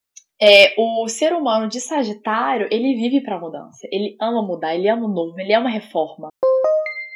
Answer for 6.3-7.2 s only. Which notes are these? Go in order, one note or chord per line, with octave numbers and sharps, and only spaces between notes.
C5
D#5
C7